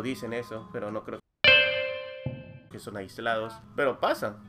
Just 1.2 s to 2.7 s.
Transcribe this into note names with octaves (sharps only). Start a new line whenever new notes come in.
C5 D5